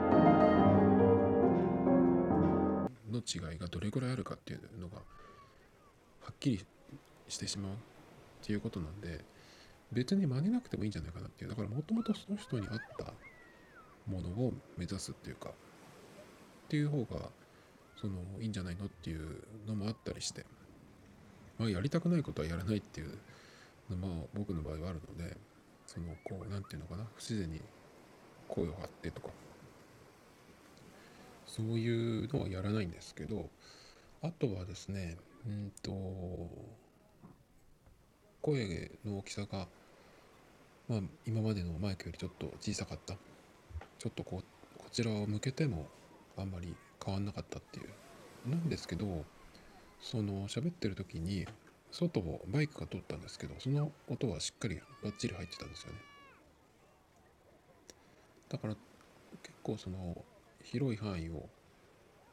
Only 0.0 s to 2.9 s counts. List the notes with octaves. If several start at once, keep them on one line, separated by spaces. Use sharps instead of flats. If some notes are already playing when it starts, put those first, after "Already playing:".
Already playing: F1 F2 D#3 G#3 C4 F5
F1 F2 D#3 G#3 C4 D#5
F5
D#5
G#1 G2 G3 G4
G#4
G#1 G2 G3 A#4
C2 C3 F3 C4 F4
C2 C3 F3 C4 C#5
F1 F2 D#3 G3 C4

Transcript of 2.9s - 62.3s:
の違いがどれぐらいあるかっていうのがはっきりしてしまうっていうことなんで別に真似なくてもいいんじゃないかなっていう。だからもともとその人に合ったものを目指すっていうかっていう方がそのいいんじゃないのっていうのもあったりしてまあやりたくないことはやらないっていうのも僕の場合はあるのでそのこう何て言うのかな不自然に声を張ってとかそういうのはやらないんですけどあとはですねうんと声の大きさが、まあ、今までのマイクよりちょっと小さかった。ちょっとこうこちらを向けてもあんまり変わんなかったっていう。なんですけどその喋ってる時に外をバイクが通ったんですけどその音はしっかりバッチリ入ってたんですよね。だから結構その広い範囲を